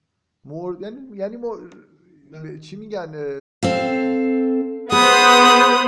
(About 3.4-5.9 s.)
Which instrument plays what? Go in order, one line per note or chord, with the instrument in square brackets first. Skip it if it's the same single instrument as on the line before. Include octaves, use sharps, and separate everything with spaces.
[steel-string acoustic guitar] C4 A4 F5
[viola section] B3 C5 [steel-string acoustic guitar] G#4 [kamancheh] F#5 B5 [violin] D#6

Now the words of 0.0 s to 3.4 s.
مرد یعنی یعنی به- چی میگن؟